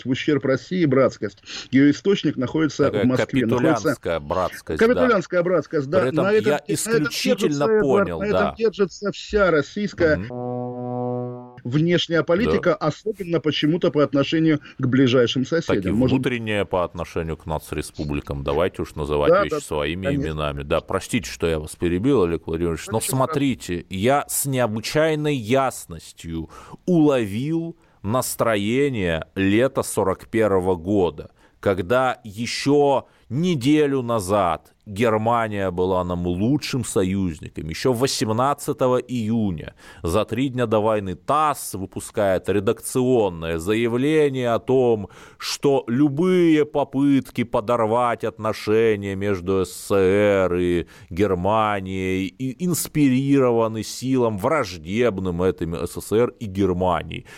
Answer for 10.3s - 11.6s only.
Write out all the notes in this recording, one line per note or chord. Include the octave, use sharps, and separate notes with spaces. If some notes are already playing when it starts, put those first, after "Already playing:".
Already playing: B2
B2